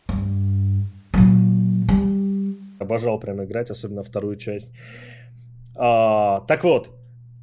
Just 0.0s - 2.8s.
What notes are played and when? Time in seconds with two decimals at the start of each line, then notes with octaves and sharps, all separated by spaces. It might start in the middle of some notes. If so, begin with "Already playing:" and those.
0.09 G2
1.14 A#2 F#3
1.89 G3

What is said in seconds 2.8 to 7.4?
обожал прям играть, особенно вторую часть. А, так вот,